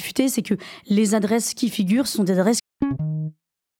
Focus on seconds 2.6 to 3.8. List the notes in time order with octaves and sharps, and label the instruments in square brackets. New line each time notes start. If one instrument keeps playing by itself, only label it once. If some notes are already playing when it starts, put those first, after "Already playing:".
[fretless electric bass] C#4
C3
D#3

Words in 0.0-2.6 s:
Futé, c'est que les adresses qui figurent sont des adresses